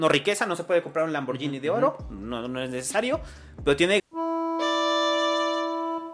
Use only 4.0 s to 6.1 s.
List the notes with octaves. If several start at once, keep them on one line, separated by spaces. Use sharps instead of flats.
E4
D5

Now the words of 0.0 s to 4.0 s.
no riqueza, no se puede comprar un Lamborghini de oro, no, no es necesario, pero tiene